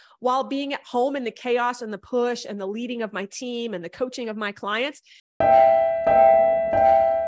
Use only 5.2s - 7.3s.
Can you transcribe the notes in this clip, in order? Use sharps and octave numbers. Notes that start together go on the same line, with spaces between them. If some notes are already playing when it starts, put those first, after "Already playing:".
E5 G5
E5 G5
E5 G5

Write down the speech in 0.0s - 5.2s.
while being at home in the chaos and the push and the leading of my team and the coaching of my clients,